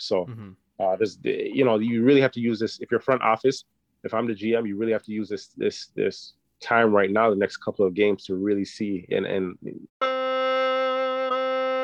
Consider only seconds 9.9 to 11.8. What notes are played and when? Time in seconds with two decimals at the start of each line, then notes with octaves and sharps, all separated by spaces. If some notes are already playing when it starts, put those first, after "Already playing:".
10.02 C4
11.30 C4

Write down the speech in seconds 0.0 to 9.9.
So mm-hmm. uh, there's, you know, you really have to use this. If you're front office, if I'm the GM, you really have to use this this this time right now, the next couple of games, to really see and and